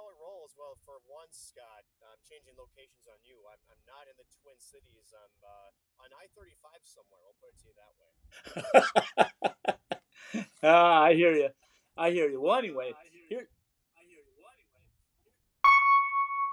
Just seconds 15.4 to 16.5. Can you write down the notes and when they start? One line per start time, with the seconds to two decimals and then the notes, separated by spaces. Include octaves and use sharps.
15.64 C#6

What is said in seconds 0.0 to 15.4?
how it rolls. Well, for Scott, I'm changing locations on you. I'm, I'm not in the Twin Cities. I'm uh, on I-35 somewhere. I'll put it to you that way. ah, I hear you. I hear you. Well, anyway, here.